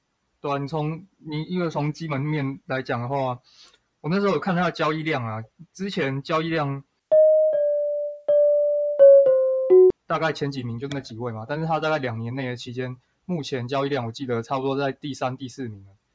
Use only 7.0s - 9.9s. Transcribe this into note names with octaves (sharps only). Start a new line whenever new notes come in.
D#5
D5
D5
C#5
C5
F#4